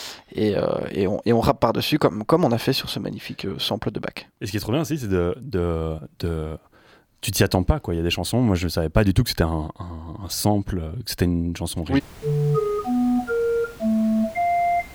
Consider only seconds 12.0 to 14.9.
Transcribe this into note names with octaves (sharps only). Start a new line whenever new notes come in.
D3
G#4
B3
A#4
A3
F5